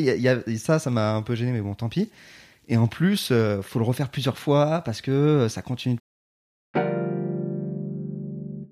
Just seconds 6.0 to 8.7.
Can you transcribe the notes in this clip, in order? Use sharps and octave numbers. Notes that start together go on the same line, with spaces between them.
D2 F3 G3 F4 A#4 F#5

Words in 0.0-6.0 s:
Il y a- il y a- et ça, ça m'a un peu gêné, mais bon, tant pis. Et en plus, euh, faut le refaire plusieurs fois parce que euh, ça continue de